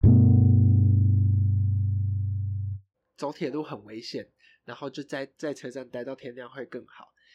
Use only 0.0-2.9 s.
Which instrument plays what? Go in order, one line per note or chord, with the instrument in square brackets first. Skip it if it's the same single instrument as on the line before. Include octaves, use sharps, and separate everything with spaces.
[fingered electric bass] G2 B2 A3 B3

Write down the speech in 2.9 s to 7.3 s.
走铁路很危险，然后就在在车站待到天亮会更好。